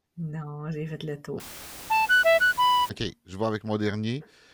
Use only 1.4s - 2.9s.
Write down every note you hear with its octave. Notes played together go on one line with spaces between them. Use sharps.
A5
F#6
E5
F#6
B5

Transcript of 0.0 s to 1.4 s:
Non, j'ai fait le tour.